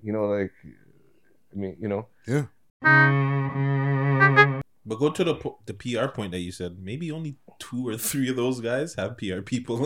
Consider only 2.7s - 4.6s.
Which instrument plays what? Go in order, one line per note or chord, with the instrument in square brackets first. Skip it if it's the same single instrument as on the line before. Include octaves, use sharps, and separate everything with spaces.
[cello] C#3 [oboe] D#4
[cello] C#3
[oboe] G4
G#4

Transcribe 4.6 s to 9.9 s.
But go to the the PR point that you said. Maybe only two or three of those guys have PR people.